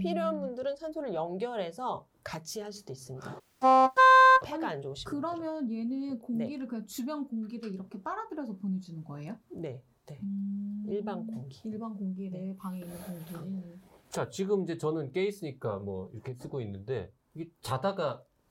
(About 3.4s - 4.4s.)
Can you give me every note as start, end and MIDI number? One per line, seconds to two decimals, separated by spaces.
3.63 3.85 60
3.97 4.36 72